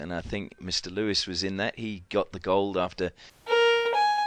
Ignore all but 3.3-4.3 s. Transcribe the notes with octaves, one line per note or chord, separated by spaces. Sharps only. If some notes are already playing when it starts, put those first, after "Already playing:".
A#4
G#5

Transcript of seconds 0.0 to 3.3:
and I think Mr. Lewis was in that. He got the gold after